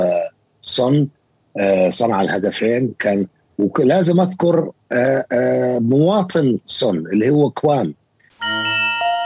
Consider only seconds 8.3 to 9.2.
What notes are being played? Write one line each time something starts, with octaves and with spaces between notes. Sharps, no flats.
A2 A3 A#5 F6 A#6 F#7
A#5 E7
F5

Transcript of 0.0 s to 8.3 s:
آه، سون آه، صنع الهدفين. كان ولازم أذكر مواطن سون اللي هو كوان.